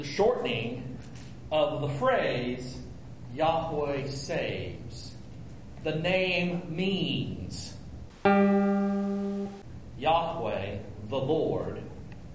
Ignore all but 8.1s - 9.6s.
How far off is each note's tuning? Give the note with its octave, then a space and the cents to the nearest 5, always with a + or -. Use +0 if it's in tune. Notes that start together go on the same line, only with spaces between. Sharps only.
G3 +30 G4 +0